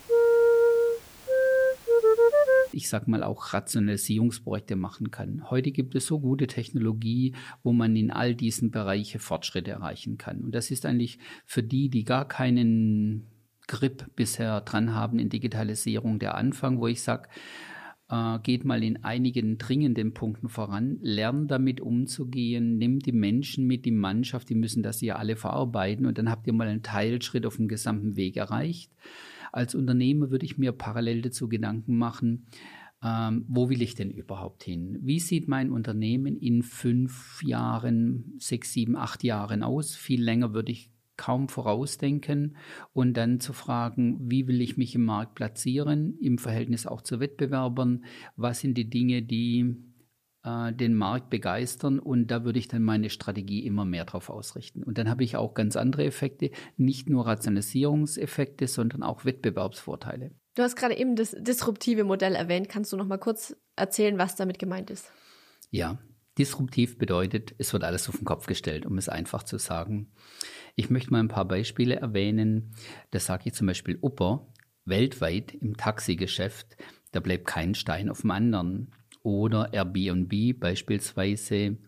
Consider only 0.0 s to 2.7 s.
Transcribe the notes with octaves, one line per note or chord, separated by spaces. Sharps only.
A#4
C5
A#4
A4
A#4
D5
C5